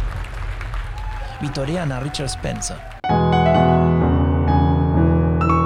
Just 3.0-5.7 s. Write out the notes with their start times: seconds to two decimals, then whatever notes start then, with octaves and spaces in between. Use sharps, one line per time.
3.04 F#5
3.09 E2 B2 G#3 G#5
3.32 F#5
3.46 E5
3.54 E2 B2 G#3 F#5
4.01 E1 E2 C#3
4.48 E1 E2 C#3 G#5
4.94 E1 E2 E3
5.41 E3 E6
5.49 C#6